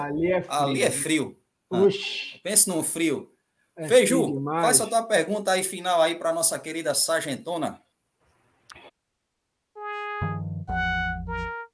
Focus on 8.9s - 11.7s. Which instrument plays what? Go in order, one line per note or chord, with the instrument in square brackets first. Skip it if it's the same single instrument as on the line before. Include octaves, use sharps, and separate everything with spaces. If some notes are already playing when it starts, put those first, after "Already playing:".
[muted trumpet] G#4
[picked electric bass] G2 D#3 F3
[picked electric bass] G#1 E2 F3 [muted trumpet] F#5
[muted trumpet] A#4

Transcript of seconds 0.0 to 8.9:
Ali é frio. Ali é frio. Ah, pense num frio. É Feiju, faz a tua pergunta aí final aí para nossa querida sargentona.